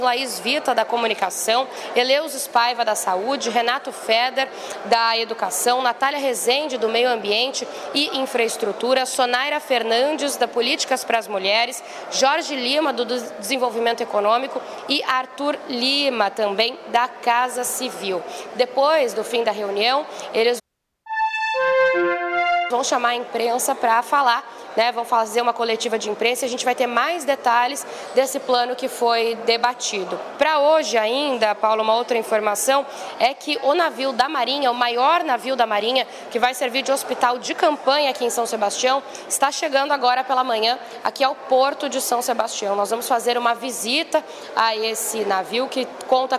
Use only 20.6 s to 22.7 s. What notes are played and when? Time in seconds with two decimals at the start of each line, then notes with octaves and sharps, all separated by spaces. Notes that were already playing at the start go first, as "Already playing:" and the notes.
21.06 A5
21.54 C5
21.93 F4
22.25 F5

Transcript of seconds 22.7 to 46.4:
vão chamar a imprensa para falar né, vão fazer uma coletiva de imprensa e a gente vai ter mais detalhes desse plano que foi debatido. Para hoje ainda, Paulo, uma outra informação é que o navio da Marinha, o maior navio da Marinha, que vai servir de hospital de campanha aqui em São Sebastião, está chegando agora pela manhã aqui ao porto de São Sebastião. Nós vamos fazer uma visita a esse navio que conta